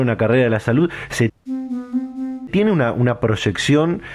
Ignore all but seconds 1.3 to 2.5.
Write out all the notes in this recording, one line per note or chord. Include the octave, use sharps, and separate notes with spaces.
C4
B3
C4
C4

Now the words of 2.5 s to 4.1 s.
tiene una, proyección